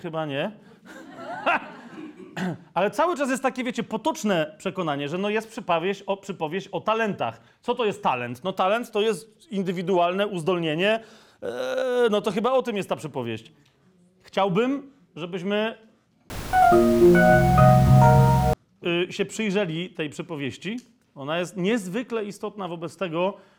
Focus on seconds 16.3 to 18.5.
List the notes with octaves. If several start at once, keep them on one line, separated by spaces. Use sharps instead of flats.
F#5
F5
A#2 D#5
F3
F#5
C2
C2 D#5
C2
A#4
C2